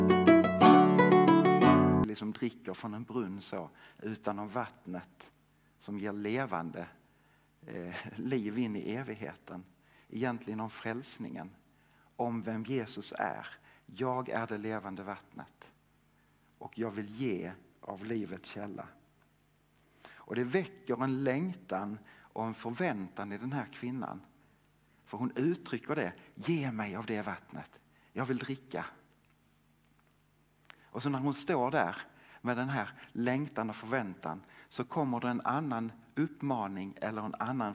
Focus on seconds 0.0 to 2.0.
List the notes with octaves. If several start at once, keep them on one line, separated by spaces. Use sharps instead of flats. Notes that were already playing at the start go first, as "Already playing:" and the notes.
Already playing: F#2 F#3 A3 D4
F#4
E4
E5
D3 F#3 A3 D4 F#5
F#5
B4
F#4
E4
F#4
F#2 D3 B3 D4 F#4